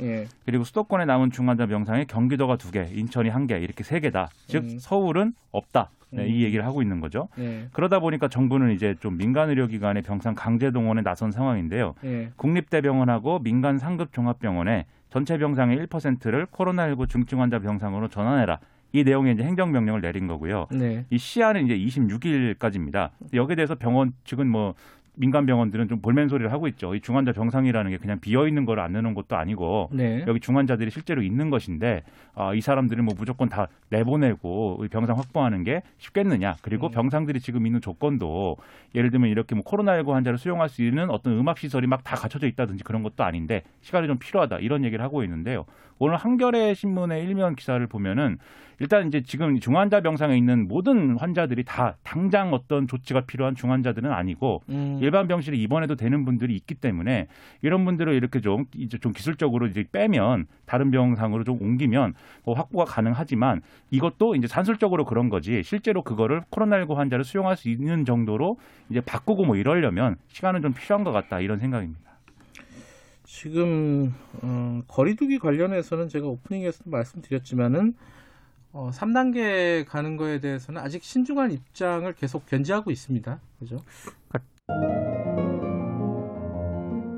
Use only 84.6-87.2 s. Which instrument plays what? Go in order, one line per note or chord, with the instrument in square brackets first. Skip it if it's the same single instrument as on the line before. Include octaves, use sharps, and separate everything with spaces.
[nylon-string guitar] D#3 F5
D#5
A#2 E5
C4
D#5
F3
C#5
C4
F3 D5
A#2
G#3
C4
F2
F2
F3
A#3